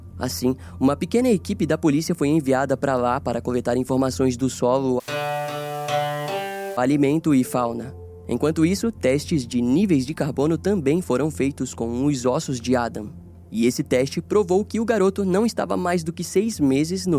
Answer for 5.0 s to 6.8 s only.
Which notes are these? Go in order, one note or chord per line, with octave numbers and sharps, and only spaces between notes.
D3
D3
D3
G3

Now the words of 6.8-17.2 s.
alimento e fauna. Enquanto isso, testes de níveis de carbono também foram feitos com os ossos de Adam. E esse teste provou que o garoto não estava mais do que seis meses no